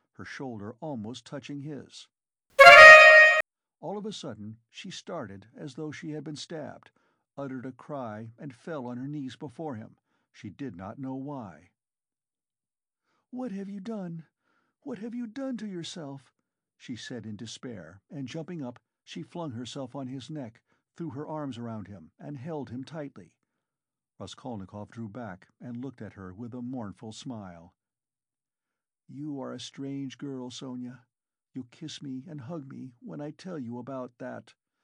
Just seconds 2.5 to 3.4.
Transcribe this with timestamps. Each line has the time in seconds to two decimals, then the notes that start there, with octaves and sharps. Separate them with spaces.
2.59 C#5
2.65 F5
2.71 D5
2.76 D#5